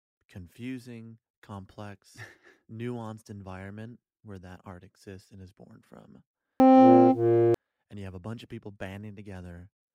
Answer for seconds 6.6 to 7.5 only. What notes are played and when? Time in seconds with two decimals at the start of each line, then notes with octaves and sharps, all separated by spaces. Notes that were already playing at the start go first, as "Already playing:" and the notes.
Already playing: C4
6.77 A#2
7.12 A#2